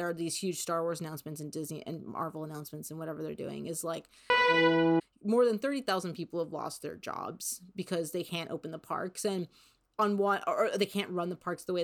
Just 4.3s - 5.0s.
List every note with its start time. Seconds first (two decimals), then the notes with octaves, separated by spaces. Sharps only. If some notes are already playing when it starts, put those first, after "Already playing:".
Already playing: B4
4.49 E3